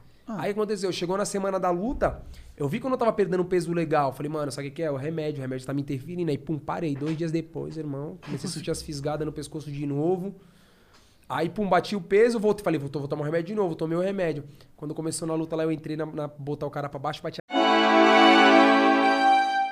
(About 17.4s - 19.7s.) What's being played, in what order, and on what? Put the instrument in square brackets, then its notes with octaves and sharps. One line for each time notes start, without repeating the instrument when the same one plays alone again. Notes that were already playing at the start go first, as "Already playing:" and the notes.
[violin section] A3 C#4 E4 G4 F#5
F#5
G5
G5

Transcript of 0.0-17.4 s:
Aí aconteceu, chegou na semana da luta, eu vi quando eu tava perdendo um peso legal. Falei, mano, sabe o que que é? O remédio, o remédio tá me interferindo. Aí, pum, parei. Dois dias depois, irmão, comecei a sentir as fisgadas no pescoço de novo. Aí, pum, bati o peso, voltei. Falei, vou, vou tomar um remédio de novo, tomei o remédio. Quando começou na luta lá, eu entrei na, na botar o cara pra baixo, bati